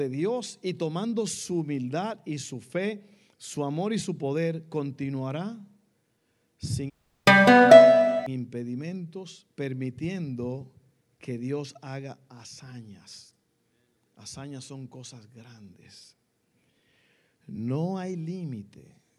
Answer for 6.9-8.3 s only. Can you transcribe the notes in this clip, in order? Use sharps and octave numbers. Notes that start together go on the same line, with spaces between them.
G3
B3
E5